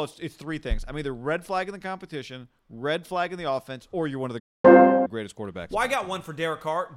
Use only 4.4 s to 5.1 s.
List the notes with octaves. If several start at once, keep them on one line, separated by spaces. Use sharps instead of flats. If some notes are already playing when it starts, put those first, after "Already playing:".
G3 C4 F4 C5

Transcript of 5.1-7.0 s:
greatest quarterbacks. Well, I got one for Derek Carr.